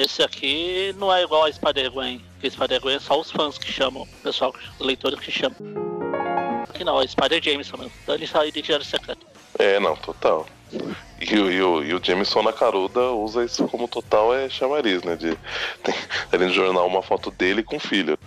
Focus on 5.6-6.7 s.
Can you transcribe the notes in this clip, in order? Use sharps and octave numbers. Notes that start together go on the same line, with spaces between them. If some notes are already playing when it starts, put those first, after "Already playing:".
Already playing: D#3 G#3
F3 G#4
C#4 A#4
C#5
G#5
F3 F5
G#5
A#3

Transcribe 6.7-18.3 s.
Aqui não, é Spider-Jameson mesmo. Então ele sai identidade secreta. É, não, total. E, e, o, e o Jameson na caruda usa isso como total é chamariz, né? De, tem ali no jornal uma foto dele com o filho.